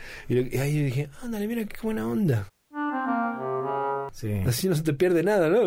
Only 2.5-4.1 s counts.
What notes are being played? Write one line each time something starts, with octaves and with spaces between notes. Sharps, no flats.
D4
C4
A#3
C3
C#3